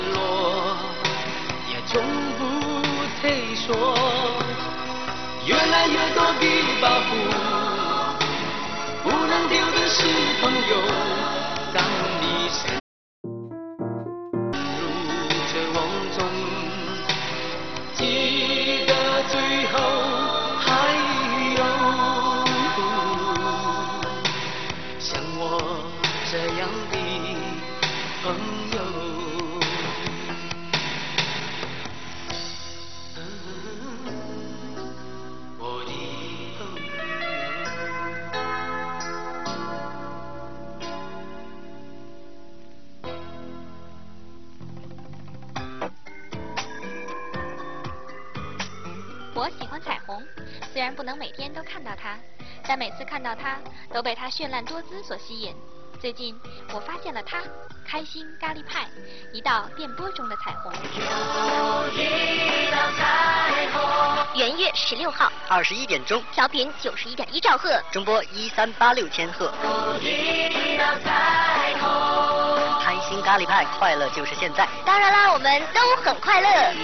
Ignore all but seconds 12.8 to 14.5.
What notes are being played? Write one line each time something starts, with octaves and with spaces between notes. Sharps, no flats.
A#2 G3 F4
E4
A#2 G3 E4
F4
A#2 G3 F4